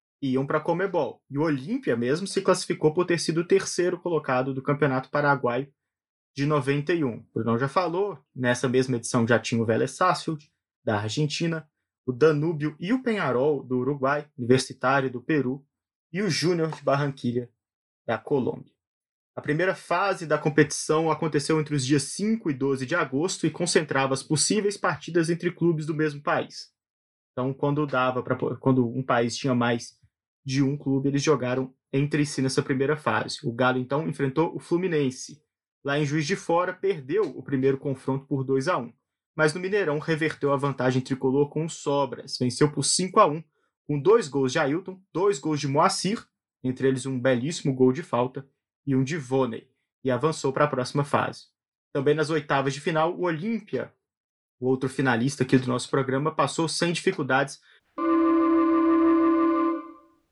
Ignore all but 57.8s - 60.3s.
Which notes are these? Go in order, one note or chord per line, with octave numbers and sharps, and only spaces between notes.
D4 E4 C5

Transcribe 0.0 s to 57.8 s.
iam para a Comebol. E o Olímpia mesmo se classificou por ter sido o terceiro colocado do Campeonato Paraguaio de 91. O Brunão já falou, nessa mesma edição já tinha o Vélez Sarsfield, da Argentina, o Danúbio e o Penharol, do Uruguai, Universitário do Peru, e o Júnior de Barranquilha, da Colômbia. A primeira fase da competição aconteceu entre os dias 5 e 12 de agosto e concentrava as possíveis partidas entre clubes do mesmo país. Então, quando dava para quando um país tinha mais de um clube, eles jogaram entre si nessa primeira fase. O Galo então enfrentou o Fluminense. Lá em Juiz de Fora, perdeu o primeiro confronto por 2 a 1, mas no Mineirão reverteu a vantagem tricolor com sobras, venceu por 5 a 1, com dois gols de Ailton, dois gols de Moacir, entre eles um belíssimo gol de falta e um de Voney, e avançou para a próxima fase. Também nas oitavas de final, o Olímpia, o outro finalista aqui do nosso programa, passou sem dificuldades